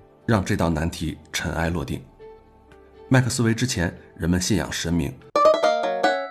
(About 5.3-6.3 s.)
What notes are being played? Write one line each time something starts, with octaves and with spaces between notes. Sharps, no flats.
D5
D#5
E5
A#3 D#5 F5
F#3
C#4 E5 F#5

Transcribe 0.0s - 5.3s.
让这道难题尘埃落定。麦克斯韦之前，人们信仰神明，